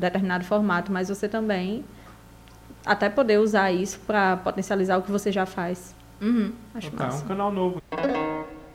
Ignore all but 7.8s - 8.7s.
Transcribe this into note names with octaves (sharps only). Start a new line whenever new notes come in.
D#3
E3
C#4
B3
D#3